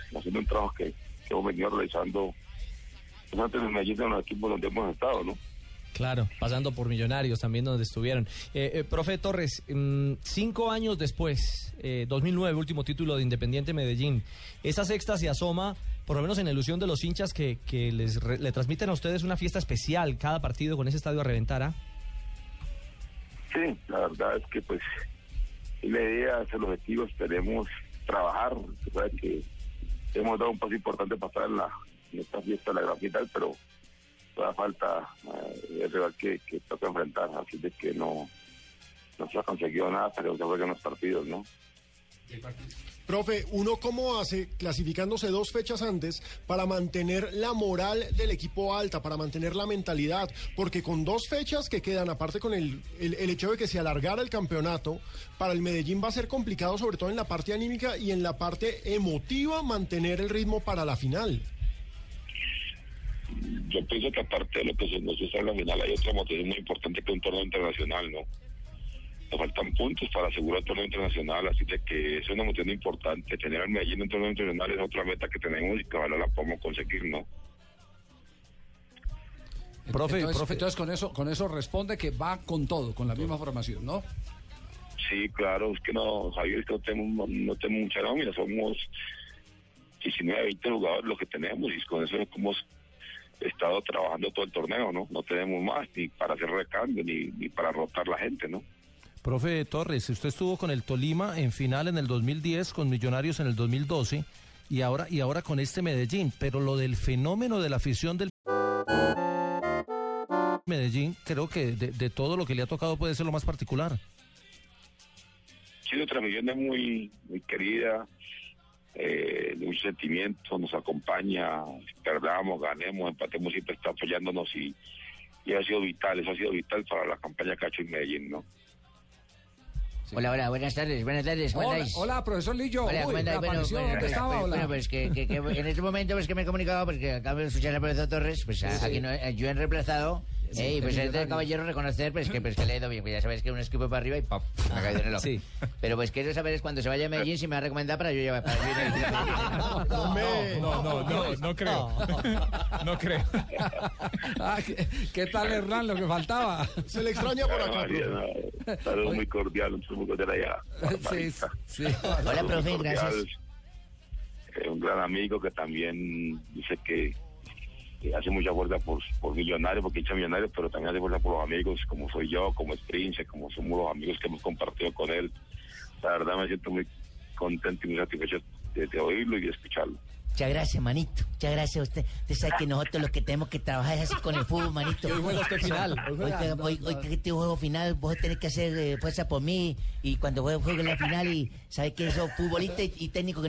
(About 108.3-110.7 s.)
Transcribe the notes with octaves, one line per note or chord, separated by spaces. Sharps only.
G#2 G4 B4
D#2 A2 G#5 F#6
F3 C#4 A5
D#2 F4 D#5 F5
B3 A4
F#3 D4 F4